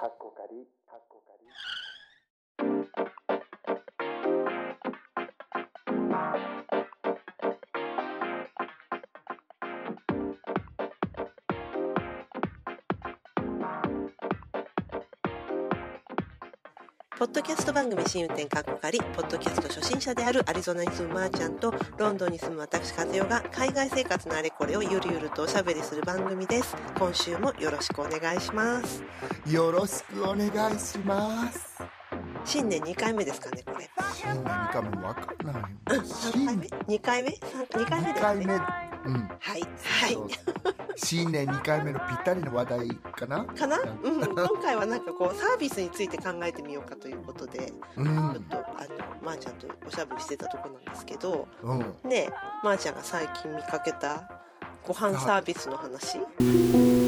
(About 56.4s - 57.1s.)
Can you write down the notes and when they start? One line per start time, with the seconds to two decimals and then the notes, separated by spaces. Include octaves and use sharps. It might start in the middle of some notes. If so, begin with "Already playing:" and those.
Already playing: B2
56.53 F4
56.74 B3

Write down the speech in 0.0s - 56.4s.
かっこかりかっこかりポッドキャスト番組新運転かっこかり、ポッドキャスト初心者であるアリゾナに住むまーちゃんと、ロンドンに住む私和代が海外生活のあれこれをゆるゆるとおしゃべりする番組です。今週もよろしくお願いします。よろしくお願いします 新年2回目ですかね、これ。新年2回目わかんない3回目 ?2 回目 ?2 回目2ですね。回目うんはい。はい。新年2回目のぴったりの話題かな？かな？うん。今回はなんかこう、サービスについて考えてみようかということで、うちょっんと、あの、まーちゃんとおしゃべりしてたとこなんですけど、うん。ねえ、まーちゃんが最近見かけたご飯サービスの話？